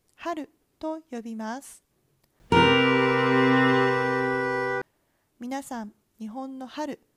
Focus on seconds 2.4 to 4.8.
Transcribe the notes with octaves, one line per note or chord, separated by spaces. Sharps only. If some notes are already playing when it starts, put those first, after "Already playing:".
C3 C4 G4 A#4 B4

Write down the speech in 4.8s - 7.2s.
皆さん、日本の春